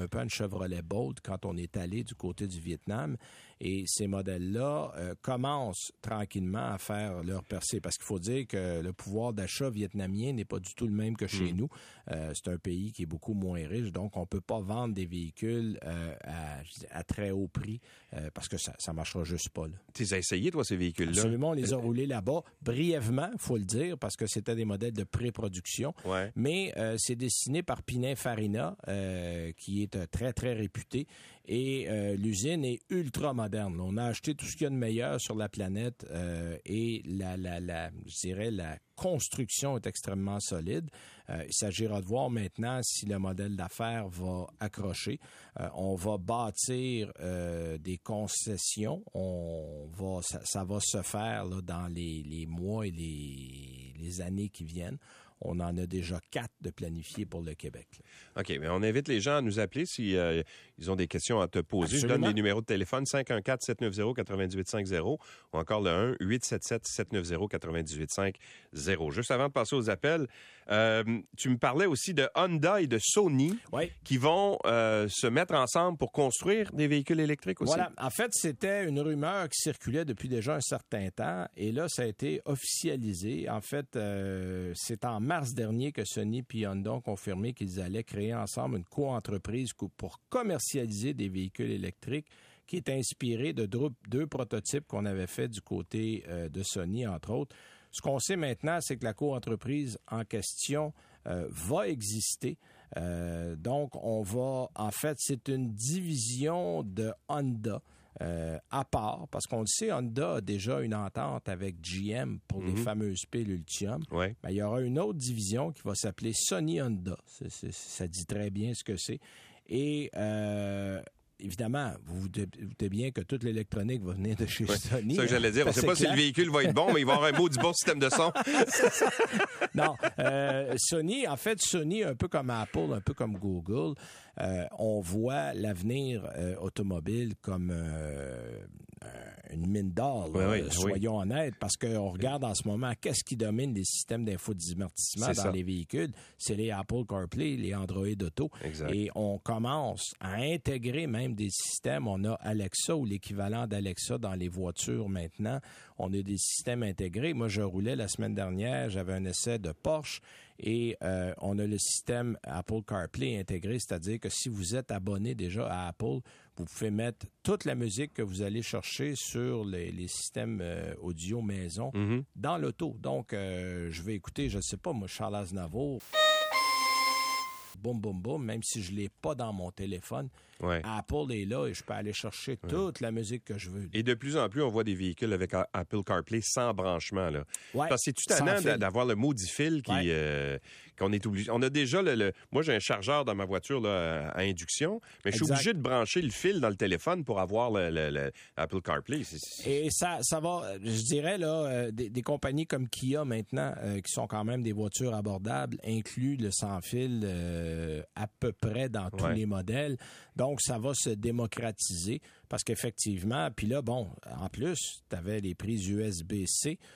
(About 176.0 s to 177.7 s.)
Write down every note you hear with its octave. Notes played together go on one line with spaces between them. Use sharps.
D#5
C6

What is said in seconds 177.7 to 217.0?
boum, boum, boum, même si je ne l'ai pas dans mon téléphone. Apple est là et je peux aller chercher toute la musique que je veux. Et de plus en plus, on voit des véhicules avec Apple CarPlay sans branchement. Là. Parce que c'est tout à d'avoir le maudit fil qui, euh, qu'on est obligé. On a déjà le, moi, j'ai un chargeur dans ma voiture là, à induction, mais je suis obligé de brancher le fil dans le téléphone pour avoir le Apple CarPlay. Et ça, ça va je dirais là, euh, des, compagnies comme Kia maintenant, euh, qui sont quand même des voitures abordables, incluent le sans-fil euh, à peu près dans tous les modèles. Donc, ça va se démocratiser parce qu'effectivement, puis là, bon, en plus, tu avais les prises USB-C,